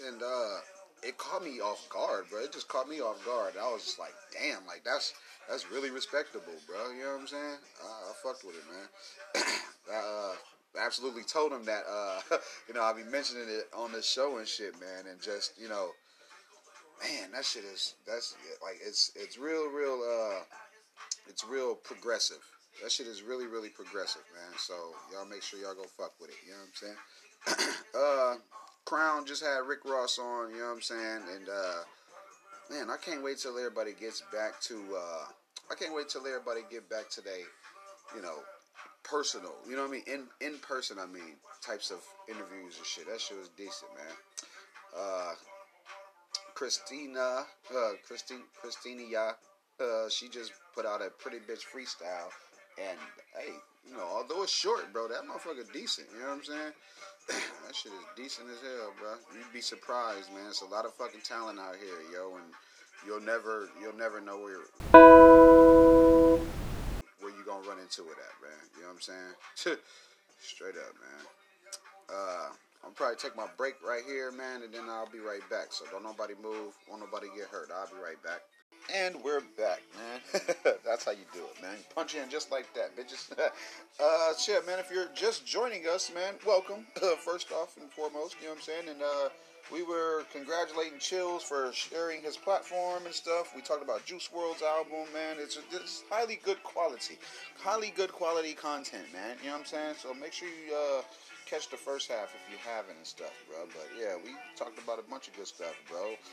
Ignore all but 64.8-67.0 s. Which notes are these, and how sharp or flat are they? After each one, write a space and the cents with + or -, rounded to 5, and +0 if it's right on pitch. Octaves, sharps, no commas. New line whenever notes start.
E4 -10 B4 +10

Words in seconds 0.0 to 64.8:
And uh, it caught me off guard, bro. It just caught me off guard. I was just like, damn, like that's that's really respectable, bro. You know what I'm saying? I, I fucked with it, man. uh, absolutely told him that uh, you know I'll be mentioning it on the show and shit, man, and just you know, man, that shit is that's like it's it's real real uh, it's real progressive. That shit is really really progressive, man. So y'all make sure y'all go fuck with it. You know what I'm saying? uh, Crown just had Rick Ross on. You know what I'm saying? And uh, man, I can't wait till everybody gets back to. Uh, I can't wait till everybody get back to today. You know, personal. You know what I mean? In in person, I mean, types of interviews and shit. That shit was decent, man. Uh, Christina, uh, Christine, Christina, uh, she just put out a pretty bitch freestyle, and hey, You know, although it's short, bro, that motherfucker decent. You know what I'm saying? that shit is decent as hell, bro. You'd be surprised, man. It's a lot of fucking talent out here, yo, and you'll never, you'll never know where